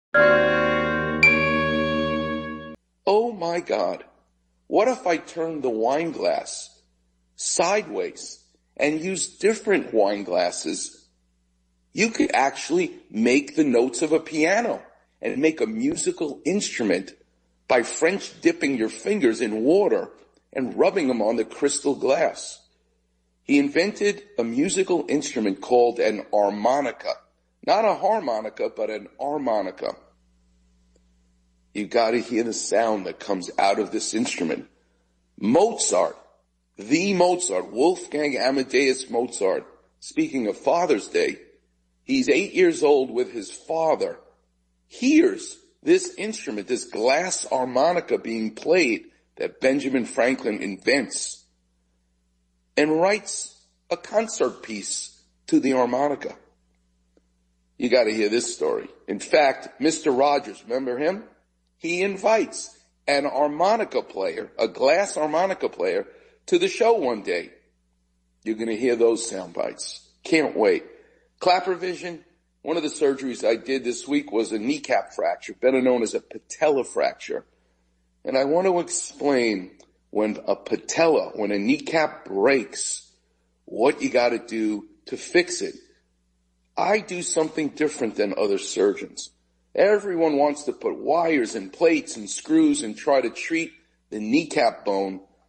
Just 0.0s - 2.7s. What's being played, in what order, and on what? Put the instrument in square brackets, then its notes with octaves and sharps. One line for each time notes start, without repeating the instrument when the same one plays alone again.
[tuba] D#2 [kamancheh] C4 F#4 [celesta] D5 F6 G#6
[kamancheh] C#5 [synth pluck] D7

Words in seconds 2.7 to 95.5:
Oh my God, what if I turned the wine glass sideways and used different wine glasses? You could actually make the notes of a piano and make a musical instrument by French dipping your fingers in water and rubbing them on the crystal glass. He invented a musical instrument called an armonica. Not a harmonica, but an armonica. You've gotta hear the sound that comes out of this instrument. Mozart, the Mozart, Wolfgang Amadeus Mozart, speaking of Father's Day, he's eight years old with his father, hears this instrument, this glass harmonica being played that Benjamin Franklin invents and writes a concert piece to the harmonica. You gotta hear this story. In fact, Mr. Rogers, remember him? He invites an harmonica player, a glass harmonica player, to the show one day. You're gonna hear those sound bites. Can't wait. Klapper Vision, one of the surgeries I did this week was a kneecap fracture, better known as a patella fracture. And I want to explain when a patella, when a kneecap breaks, what you gotta do to fix it. I do something different than other surgeons. Everyone wants to put wires and plates and screws and try to treat the kneecap bone